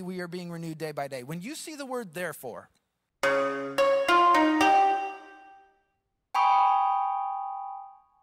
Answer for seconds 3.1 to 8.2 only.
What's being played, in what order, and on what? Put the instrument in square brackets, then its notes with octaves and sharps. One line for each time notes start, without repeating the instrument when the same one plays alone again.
[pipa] C#3
C#5
F4
D#4
G4
[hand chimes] G5 G#5 B5 C#6 D#6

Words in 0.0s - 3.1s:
we are being renewed day by day. When you see the word therefore,